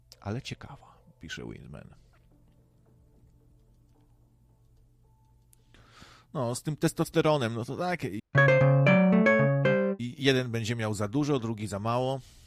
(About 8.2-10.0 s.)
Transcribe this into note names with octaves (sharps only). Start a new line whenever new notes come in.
C#3 C#5
C5
C#3
F#3 D5
A3
C#5
C#3
G3 C5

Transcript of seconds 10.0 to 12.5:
jeden będzie miał za dużo, drugi za mało.